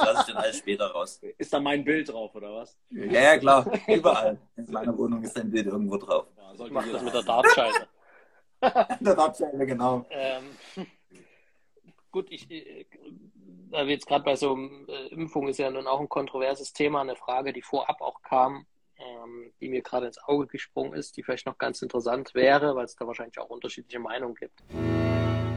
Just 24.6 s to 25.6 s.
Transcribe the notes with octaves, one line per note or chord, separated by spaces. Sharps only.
E2 A2 F#4